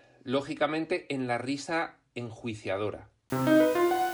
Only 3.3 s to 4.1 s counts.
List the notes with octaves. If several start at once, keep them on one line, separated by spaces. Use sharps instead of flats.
C3
D#4
B4
F4
F#5